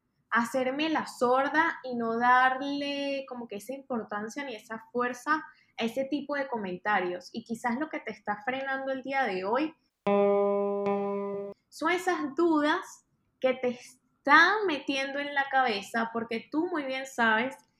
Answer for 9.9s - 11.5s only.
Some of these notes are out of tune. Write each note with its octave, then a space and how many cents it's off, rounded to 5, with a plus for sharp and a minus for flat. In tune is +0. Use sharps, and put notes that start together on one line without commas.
G3 +45
G3 +35